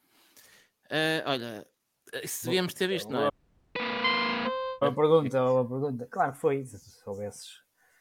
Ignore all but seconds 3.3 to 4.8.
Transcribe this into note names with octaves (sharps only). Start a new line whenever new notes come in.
A#3 B4
C6
C5